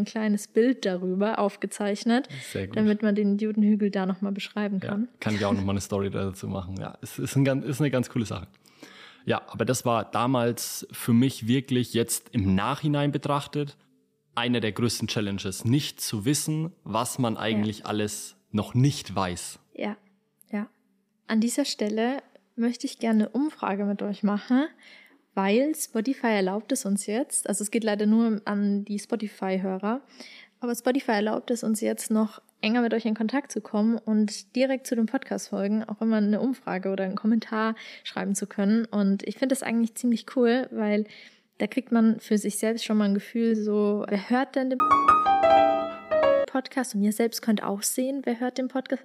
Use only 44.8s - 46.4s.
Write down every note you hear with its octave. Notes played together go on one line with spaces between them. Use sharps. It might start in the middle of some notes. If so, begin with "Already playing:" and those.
Already playing: D#6
C#6
D#6
G5
E5
G5
E5
D#5
C#5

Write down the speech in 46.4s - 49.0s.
Podcast? Und ihr selbst könnt auch sehen, wer hört den Podcast.